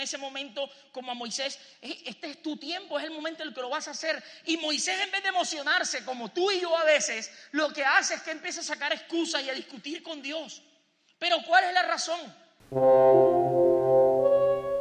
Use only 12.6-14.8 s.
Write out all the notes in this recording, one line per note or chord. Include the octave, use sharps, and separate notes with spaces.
C3
F4
C3
C#5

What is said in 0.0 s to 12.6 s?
en ese momento como a Moisés, este es tu tiempo, es el momento en el que lo vas a hacer. Y Moisés en vez de emocionarse como tú y yo a veces, lo que hace es que empieza a sacar excusas y a discutir con Dios. Pero ¿cuál es la razón?